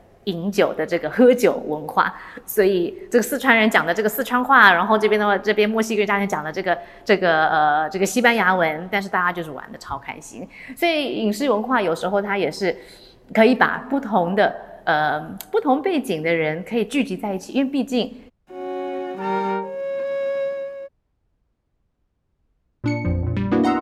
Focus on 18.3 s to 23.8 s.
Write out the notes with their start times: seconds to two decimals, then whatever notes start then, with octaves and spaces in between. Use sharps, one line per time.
18.52 C#4 F#4
19.18 G3 A#4
19.66 C#5
22.84 A#2 D4 C#7
23.05 A1 F2 F3
23.22 A#1 A#2
23.37 G3
23.52 A#3 B3 D4 E4 F#4
23.64 D#5 F#5 A#5 C6 E6